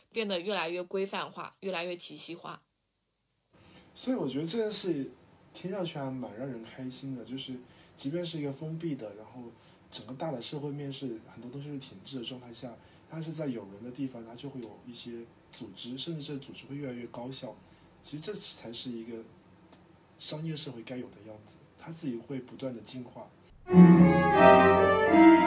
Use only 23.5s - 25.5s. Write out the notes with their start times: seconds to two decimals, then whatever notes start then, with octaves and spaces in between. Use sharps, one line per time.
23.68 E2 D3 F3 F#3 F#4
24.01 G#4 C#5
24.35 F#2 C4 D#4 G4 D#5 E5
24.76 A4 D5
25.08 G3 D#4 E4 F5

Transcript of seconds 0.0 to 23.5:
变得越来越规范化，越来越体系化。所以我觉得这件事听上去还蛮让人开心的，就是即便是一个封闭的，然后整个大的社会面是很多东西是停滞的状态下，但是在有人的地方，它就会有一些组织，甚至这组织会越来越高效。其实这才是一个商业社会该有的样子，它自己会不断的进化，